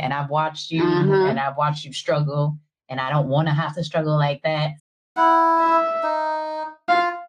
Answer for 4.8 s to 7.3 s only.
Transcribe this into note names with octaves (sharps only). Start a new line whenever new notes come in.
E4 F#5
E5
D#4
F4 F5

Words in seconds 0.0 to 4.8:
and I've watched you Uh-huh. and I've watched you struggle and I don't want to have to struggle like that.